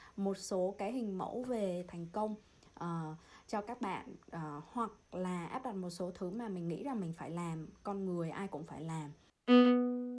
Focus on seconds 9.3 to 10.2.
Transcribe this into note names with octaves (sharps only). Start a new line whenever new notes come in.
B3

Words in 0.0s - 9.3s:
một số cái hình mẫu về thành công uh, cho các bạn uh, hoặc là áp đặt một số thứ mà mình nghĩ rằng mình phải làm con người ai cũng phải làm